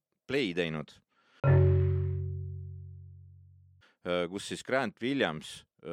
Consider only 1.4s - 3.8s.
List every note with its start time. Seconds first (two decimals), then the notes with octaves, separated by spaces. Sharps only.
1.44 F#2 C#3